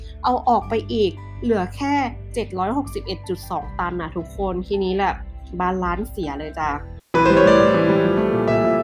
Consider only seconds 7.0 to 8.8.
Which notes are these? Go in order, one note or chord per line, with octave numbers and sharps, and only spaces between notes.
E3 B4
G3 C5
C#5
A2 D5
A2
E3
G3
F3
A3
A#2
A#2 E5
F3